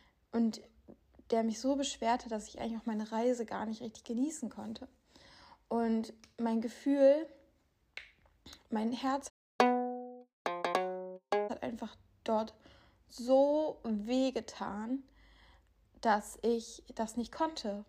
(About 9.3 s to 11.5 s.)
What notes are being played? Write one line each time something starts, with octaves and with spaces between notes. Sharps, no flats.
B3
F3
F3
F#3
G#3